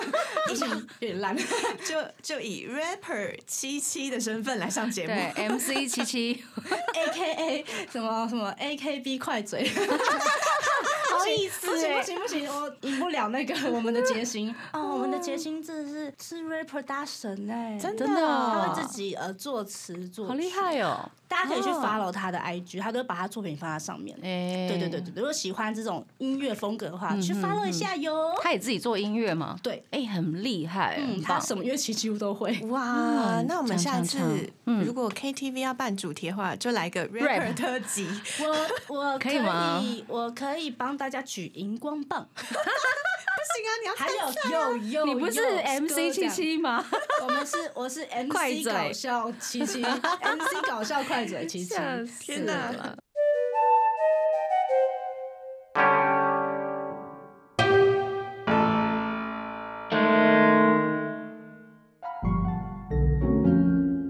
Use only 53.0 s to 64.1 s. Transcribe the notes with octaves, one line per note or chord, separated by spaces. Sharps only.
D5
B4
A5
D#5
G5
F#5
C5
D3 G3 C#4 G4
G4
A1 A4
D#3 G#3 A3
F5 F#5 G#5 A#5 B5 F6
G1 A#2 F3 G3 C#6 C7
F#5 A5
B1 E2 D3 A4 A#6
A3 C4 C#4 F#4 A#4 C#5
F2 F3 C#4 F4 F6 G6